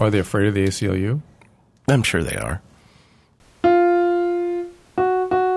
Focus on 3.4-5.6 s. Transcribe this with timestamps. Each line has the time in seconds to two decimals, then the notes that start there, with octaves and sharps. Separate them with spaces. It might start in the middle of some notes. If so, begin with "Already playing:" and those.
3.64 F4
4.98 F#4
5.31 F#4